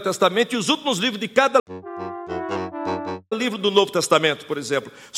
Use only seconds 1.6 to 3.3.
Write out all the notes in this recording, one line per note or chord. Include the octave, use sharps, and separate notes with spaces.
F#2
F4 G4
F#2
F2 E4 F#4
G2
F#2
D4 E4
F#2
F#2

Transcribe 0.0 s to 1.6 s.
Testamento e os últimos livros de cada